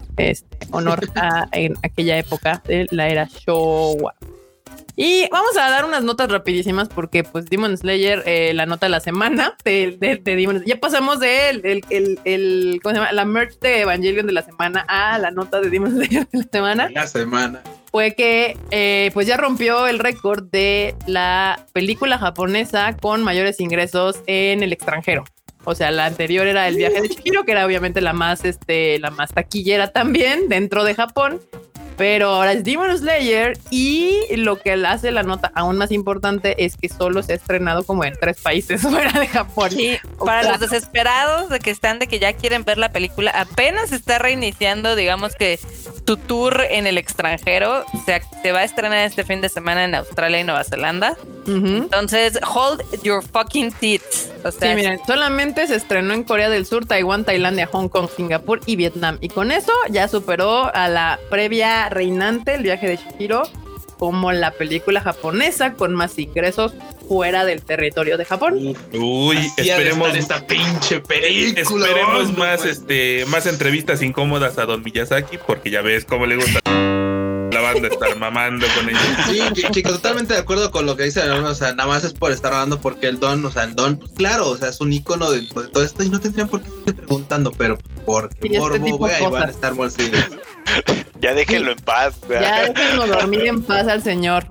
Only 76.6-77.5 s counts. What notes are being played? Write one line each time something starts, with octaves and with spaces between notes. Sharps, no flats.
G2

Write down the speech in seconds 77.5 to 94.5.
la banda estar mamando con ellos. Sí, chicos, totalmente de acuerdo con lo que dice o sea, nada más es por estar hablando porque el Don, o sea, el Don, pues, claro, o sea, es un icono de, todo esto y no tendrían por qué estar preguntando, pero porque este morbo, güey, van a estar morcidos. Ya déjenlo en paz. Ya déjenlo dormir en paz al señor.